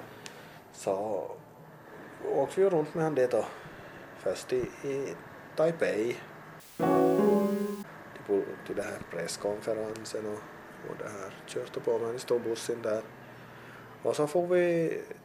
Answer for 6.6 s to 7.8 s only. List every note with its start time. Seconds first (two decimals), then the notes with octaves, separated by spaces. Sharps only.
6.79 E3 C#4 F#4
7.18 G3 G#3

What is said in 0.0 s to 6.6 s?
Så åkte vi runt med han dit och först i, i Taipei